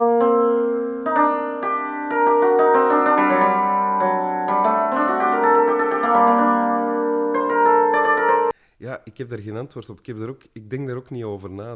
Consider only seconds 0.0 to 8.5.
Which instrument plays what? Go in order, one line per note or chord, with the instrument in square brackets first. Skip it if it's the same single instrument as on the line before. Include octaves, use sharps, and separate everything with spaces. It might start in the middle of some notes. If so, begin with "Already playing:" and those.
Already playing: [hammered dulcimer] A#3
C4
D#4
D4
G4
A#4
G4
F#4
D#4
C4
D4
D4
G3
F#3
G3
F#3
G3
A3
C4 D4
F#4
G4
A#4
A4
A4
G4
A4
G4
A#3
G3
A#3
D4
C5
A#4
A4
D5
D5
A#4
C5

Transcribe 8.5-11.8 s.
Ja, ik heb daar geen antwoord op. Ik, heb daar ook, ik denk daar ook niet over na.